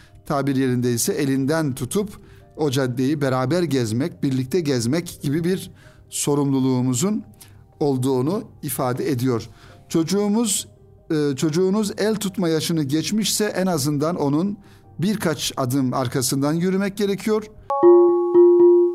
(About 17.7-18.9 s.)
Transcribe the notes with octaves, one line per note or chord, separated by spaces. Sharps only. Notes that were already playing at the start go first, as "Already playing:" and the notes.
Already playing: C#5 G#5 C#6
F4
F4
F4
F4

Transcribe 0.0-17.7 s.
tabir yerindeyse elinden tutup o caddeyi beraber gezmek, birlikte gezmek gibi bir sorumluluğumuzun olduğunu ifade ediyor. Çocuğumuz e, çocuğunuz el tutma yaşını geçmişse en azından onun birkaç adım arkasından yürümek gerekiyor.